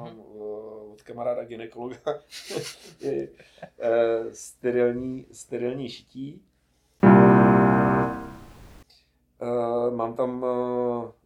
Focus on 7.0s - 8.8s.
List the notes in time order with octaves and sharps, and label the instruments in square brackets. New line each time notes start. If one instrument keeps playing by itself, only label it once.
[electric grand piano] C2 A#2 G3